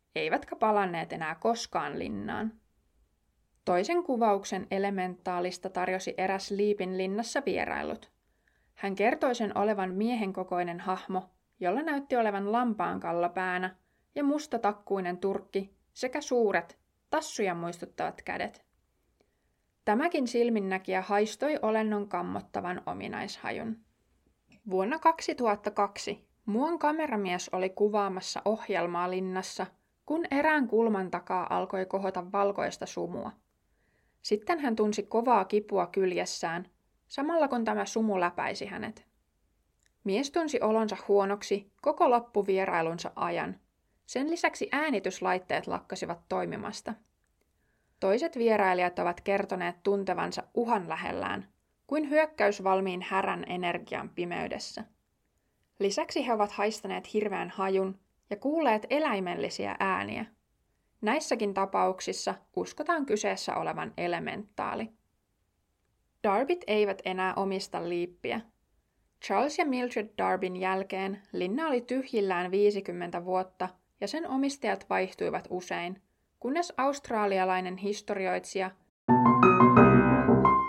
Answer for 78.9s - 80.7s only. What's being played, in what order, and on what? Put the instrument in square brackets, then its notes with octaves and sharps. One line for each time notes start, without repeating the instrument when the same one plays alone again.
[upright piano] B2 [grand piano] A5
[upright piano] B2 [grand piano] C6
[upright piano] F#3 [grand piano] D#6
[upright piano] B2 [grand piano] C6
[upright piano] C2 [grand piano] D#6
[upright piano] B2
C4
C2
[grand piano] C6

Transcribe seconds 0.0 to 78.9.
eivätkä palanneet enää koskaan linnaan. Toisen kuvauksen elementaalista tarjosi eräs Liipin linnassa vierailut. Hän kertoi sen olevan miehen kokoinen hahmo, jolla näytti olevan lampaan päänä ja musta takkuinen turkki sekä suuret, tassuja muistuttavat kädet. Tämäkin silminnäkijä haistoi olennon kammottavan ominaishajun. Vuonna 2002 Muon kameramies oli kuvaamassa ohjelmaa linnassa, kun erään kulman takaa alkoi kohota valkoista sumua. Sitten hän tunsi kovaa kipua kyljessään, samalla kun tämä sumu läpäisi hänet. Mies tunsi olonsa huonoksi koko loppuvierailunsa ajan. Sen lisäksi äänityslaitteet lakkasivat toimimasta. Toiset vierailijat ovat kertoneet tuntevansa uhan lähellään, kuin hyökkäysvalmiin härän energian pimeydessä. Lisäksi he ovat haistaneet hirveän hajun ja kuulleet eläimellisiä ääniä. Näissäkin tapauksissa uskotaan kyseessä olevan elementaali. Darbit eivät enää omista liippiä. Charles ja Mildred Darbin jälkeen linna oli tyhjillään 50 vuotta ja sen omistajat vaihtuivat usein, kunnes australialainen historioitsija